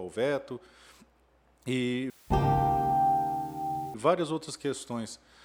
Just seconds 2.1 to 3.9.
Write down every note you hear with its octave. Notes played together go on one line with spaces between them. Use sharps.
D#2 C#3 A#3 G4 G5 A5